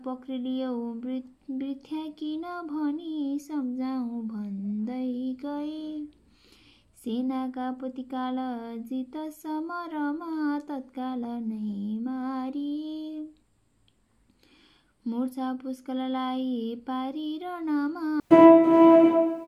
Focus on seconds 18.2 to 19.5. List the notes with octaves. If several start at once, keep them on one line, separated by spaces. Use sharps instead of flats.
E4
E4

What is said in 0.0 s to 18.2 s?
पक्रिलियो वृथ्या किन भनी सम्झाउँ भन्दै गए। सेनाका पतिकाल जित समरमा तत्काल नै मारिए। मूर्छा पुष्कललाई पारिरणमा